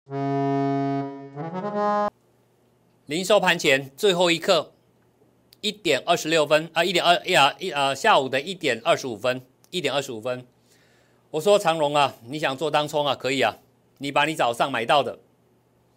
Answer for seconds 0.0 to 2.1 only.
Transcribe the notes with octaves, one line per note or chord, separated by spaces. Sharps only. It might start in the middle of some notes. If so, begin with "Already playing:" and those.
C#3
D3
E3
F#3
G#3
G#3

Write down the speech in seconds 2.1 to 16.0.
零收盘前最后一刻，一点二十六分啊，一点二呀一啊，下午的一点二十五分，一点二十五分，我说长荣啊，你想做当冲啊，可以啊，你把你早上买到的，